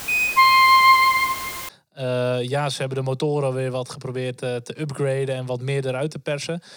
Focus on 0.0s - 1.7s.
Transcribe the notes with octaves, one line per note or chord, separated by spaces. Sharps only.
D#7
C6